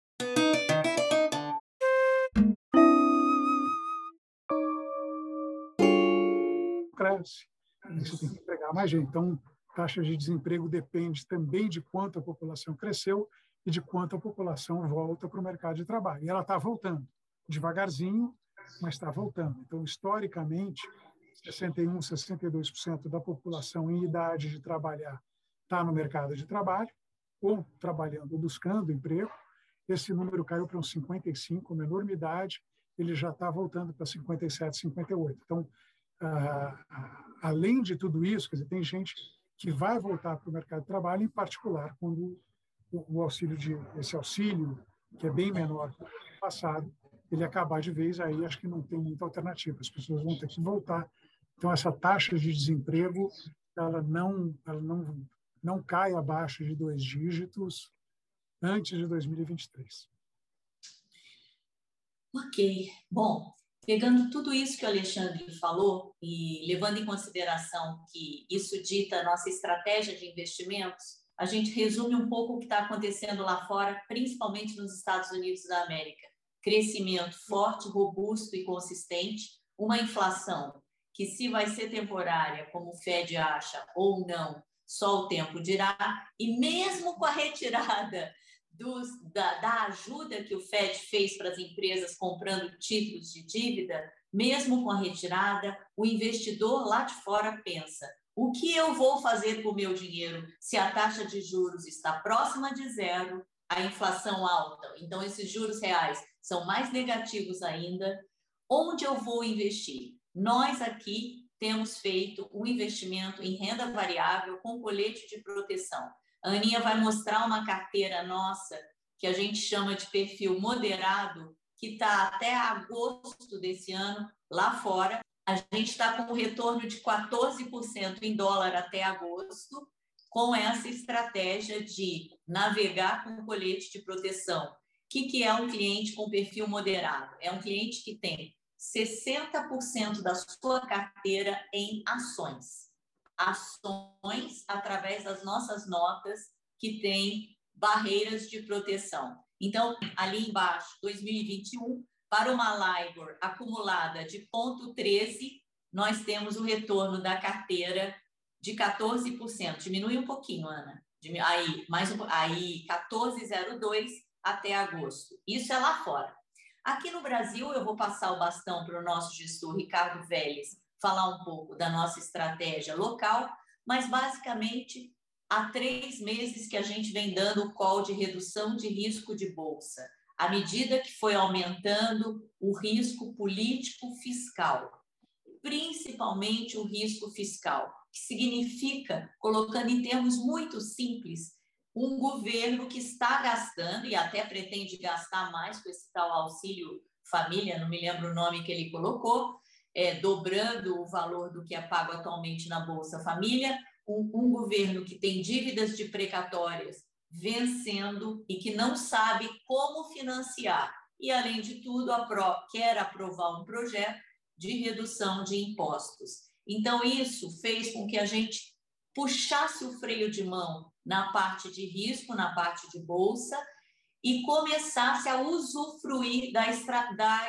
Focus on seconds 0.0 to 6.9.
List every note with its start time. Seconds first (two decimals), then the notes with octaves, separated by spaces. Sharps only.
0.20 B3
0.36 D#4
0.53 D5
0.69 D#3
0.84 E4
0.97 D5
1.11 D#4
1.32 D3
1.81 C5
2.36 G#3 A#3
2.74 C4 D4 E4 E5 D#6
4.49 D#4 C#5 D6
5.79 G3 D4 F4 F#4 G#4 A4 C#5